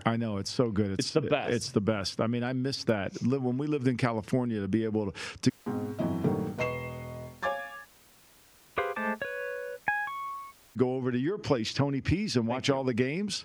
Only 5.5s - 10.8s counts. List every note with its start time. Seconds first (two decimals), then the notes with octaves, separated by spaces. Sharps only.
5.66 G#2 B2 C4
5.99 G1 F2 E3 F#3 E4 D#5
6.24 A#1 G2 D#3 F#3 G3 A3
6.58 E1 B4 D#5 C#6 C7 E7
7.43 C#5 F5 G#5 D6 G#6 A6
8.78 G4 G#4 B4 C5 F5
8.96 G#3 A3 C5 A5 D6
9.22 B4 C#5
9.88 G#5
10.07 C#6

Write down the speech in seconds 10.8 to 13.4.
go over to your place, Tony P's, and watch all the games.